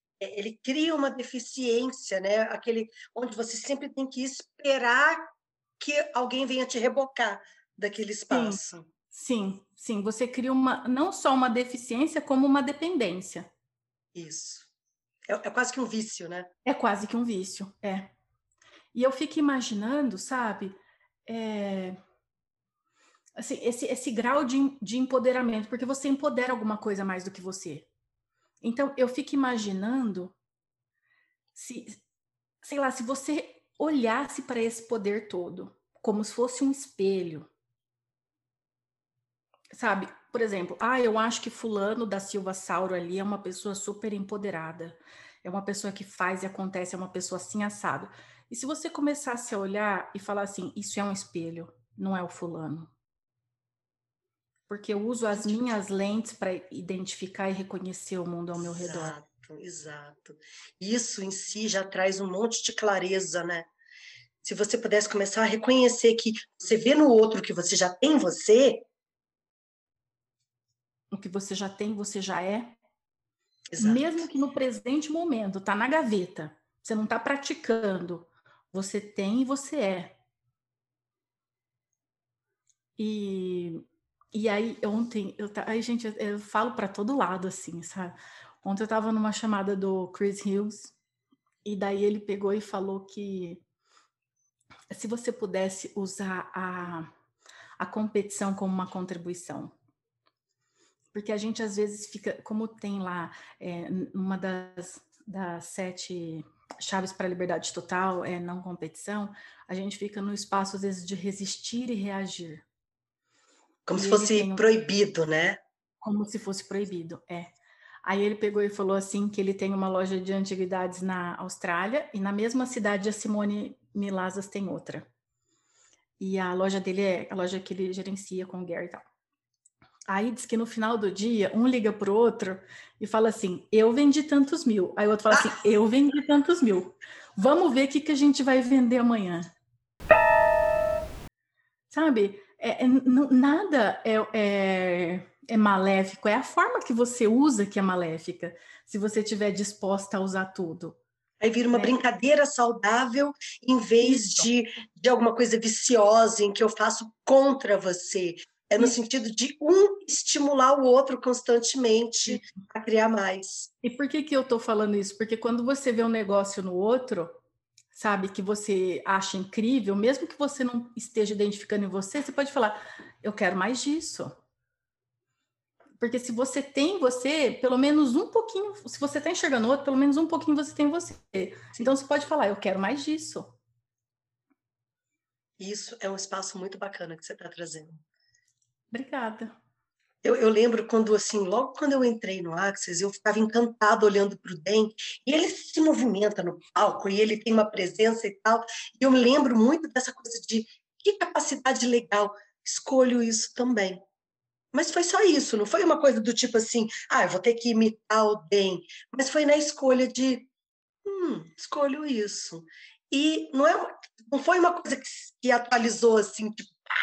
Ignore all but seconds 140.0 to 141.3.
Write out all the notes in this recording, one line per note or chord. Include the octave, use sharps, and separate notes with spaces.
D#5 E5 F#5 A5 A#5